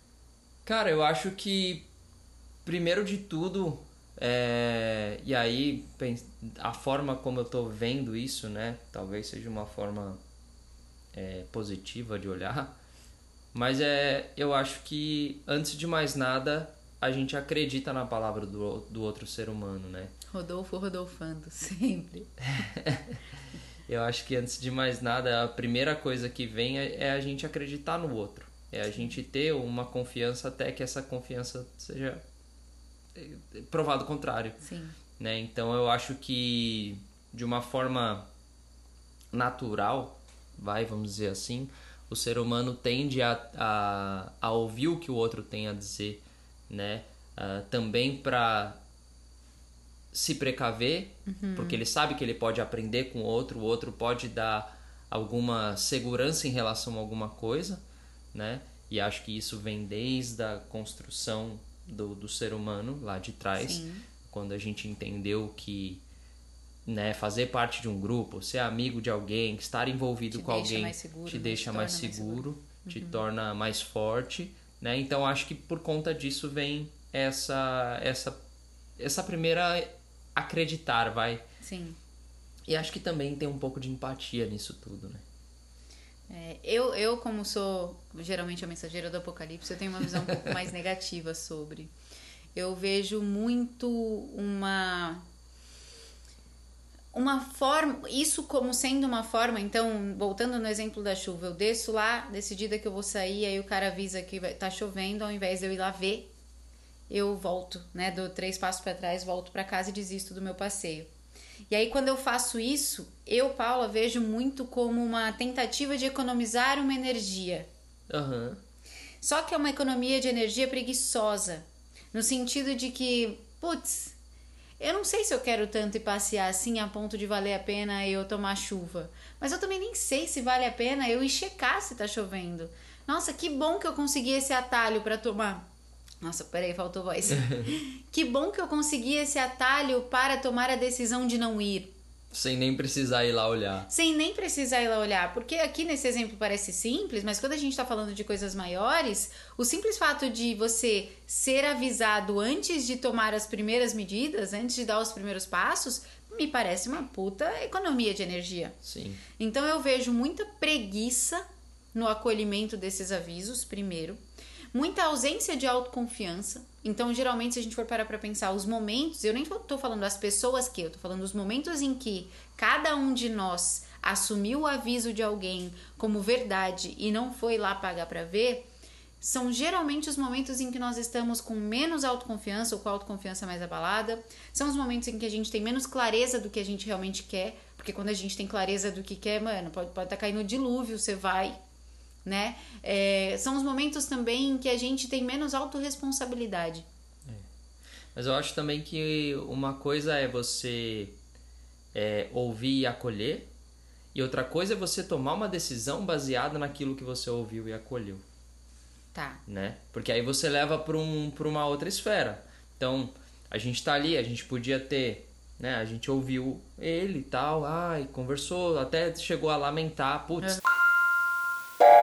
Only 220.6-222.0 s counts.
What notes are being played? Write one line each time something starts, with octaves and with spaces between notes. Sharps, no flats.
C6 F6
B4 D5 F5 F#5 G#5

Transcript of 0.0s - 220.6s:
Cara, eu acho que primeiro de tudo é, e aí, a forma como eu estou vendo isso, né? Talvez seja uma forma é, positiva de olhar. Mas é, eu acho que, antes de mais nada, a gente acredita na palavra do, do outro ser humano, né? Rodolfo Rodolfando, sempre. eu acho que, antes de mais nada, a primeira coisa que vem é, é a gente acreditar no outro. É a gente ter uma confiança até que essa confiança seja provado o contrário. Sim. Né? Então eu acho que de uma forma natural, vai, vamos dizer assim, o ser humano tende a, a, a ouvir o que o outro tem a dizer, né? Uh, também para se precaver, uhum. porque ele sabe que ele pode aprender com o outro, o outro pode dar alguma segurança em relação a alguma coisa, né? E acho que isso vem desde a construção do, do ser humano lá de trás, Sim. quando a gente entendeu que né, fazer parte de um grupo, ser amigo de alguém, estar envolvido te com alguém seguro, te né? deixa te mais seguro, mais uhum. te torna mais forte, né? Então acho que por conta disso vem essa essa essa primeira acreditar, vai. Sim. E acho que também tem um pouco de empatia nisso tudo, né? É, eu, eu, como sou geralmente a mensageira do apocalipse, eu tenho uma visão um pouco mais negativa sobre. Eu vejo muito uma uma forma, isso como sendo uma forma, então, voltando no exemplo da chuva, eu desço lá, decidida que eu vou sair, aí o cara avisa que vai, tá chovendo, ao invés de eu ir lá ver, eu volto, né, dou três passos para trás, volto para casa e desisto do meu passeio. E aí, quando eu faço isso, eu, Paula, vejo muito como uma tentativa de economizar uma energia. Uhum. Só que é uma economia de energia preguiçosa. No sentido de que, putz, eu não sei se eu quero tanto ir passear assim a ponto de valer a pena eu tomar chuva. Mas eu também nem sei se vale a pena eu ir checar se tá chovendo. Nossa, que bom que eu consegui esse atalho para tomar nossa, peraí, faltou voz. que bom que eu consegui esse atalho para tomar a decisão de não ir. Sem nem precisar ir lá olhar. Sem nem precisar ir lá olhar. Porque aqui nesse exemplo parece simples, mas quando a gente está falando de coisas maiores, o simples fato de você ser avisado antes de tomar as primeiras medidas, antes de dar os primeiros passos, me parece uma puta economia de energia. Sim. Então eu vejo muita preguiça no acolhimento desses avisos, primeiro muita ausência de autoconfiança. Então, geralmente, se a gente for parar para pensar os momentos, eu nem tô falando as pessoas que, eu tô falando os momentos em que cada um de nós assumiu o aviso de alguém como verdade e não foi lá pagar para ver, são geralmente os momentos em que nós estamos com menos autoconfiança ou com a autoconfiança mais abalada. São os momentos em que a gente tem menos clareza do que a gente realmente quer. Porque quando a gente tem clareza do que quer, mano, pode estar pode tá caindo dilúvio, você vai né? É, são os momentos também em que a gente tem menos autorresponsabilidade. É. Mas eu acho também que uma coisa é você é, ouvir e acolher, e outra coisa é você tomar uma decisão baseada naquilo que você ouviu e acolheu. Tá. Né? Porque aí você leva para um, uma outra esfera. Então, a gente tá ali, a gente podia ter né? A gente ouviu ele e tal, ai, conversou, até chegou a lamentar, putz, uhum.